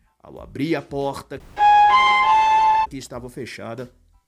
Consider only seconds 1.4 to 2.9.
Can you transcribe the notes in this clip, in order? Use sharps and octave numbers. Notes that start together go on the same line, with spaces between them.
G#5
C6
A5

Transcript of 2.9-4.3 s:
que estava fechada,